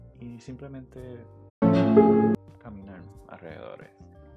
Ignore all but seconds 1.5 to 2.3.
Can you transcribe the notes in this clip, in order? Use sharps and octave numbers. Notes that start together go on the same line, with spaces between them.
A2 F3 A3 C#4
G#4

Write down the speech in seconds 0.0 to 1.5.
y simplemente